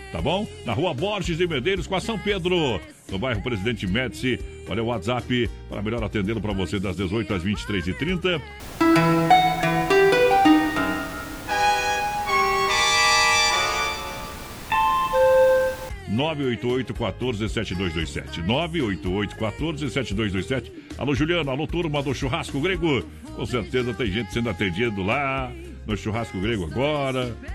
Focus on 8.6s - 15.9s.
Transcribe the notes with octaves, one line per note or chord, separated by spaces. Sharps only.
E4
E3
F#5
E3
G4
B4
G5
D#4
F#2
G4 B4 D#5 G#5
G#3 G4 C#6
A#4 D#5 G#5 A5 B5 D6
F4 F#4 A4 C#5 D#5 D6
A5 C6
C5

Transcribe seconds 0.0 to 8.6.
tá bom? Na rua Borges de Medeiros com a São Pedro, no bairro Presidente Médici. Olha o WhatsApp para melhor atendê-lo para você das 18 às 23h30.